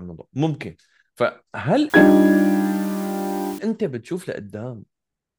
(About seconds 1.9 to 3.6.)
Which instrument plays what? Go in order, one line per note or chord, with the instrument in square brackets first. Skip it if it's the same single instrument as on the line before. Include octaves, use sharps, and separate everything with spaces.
[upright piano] G3 D4 D#4 F4 G4 G#6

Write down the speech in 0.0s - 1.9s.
الموضوع. ممكن. فهل